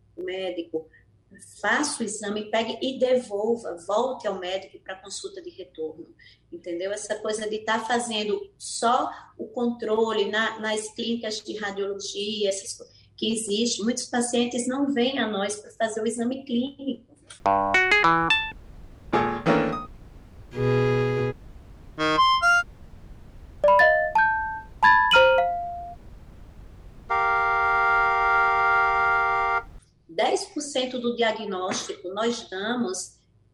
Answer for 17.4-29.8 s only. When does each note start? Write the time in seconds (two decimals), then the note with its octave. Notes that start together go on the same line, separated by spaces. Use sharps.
17.46 G2
17.74 F#4
17.92 G#4
18.04 E3
18.30 A5
19.13 G#1 A#2 G#4 A4 D#6
19.46 D#3 E3 A3 A#3 C#4 D4
19.73 D#6
20.56 B2 G#4
21.99 D#3
22.18 C6
22.42 F5
23.64 D5 B5
23.79 D#5 F5 A6
24.15 A5 G6
24.83 A5 B5 G#6 A6
25.11 C5 A#5 F6 D#7 F#7
25.38 F5
27.10 G4 A#4 F5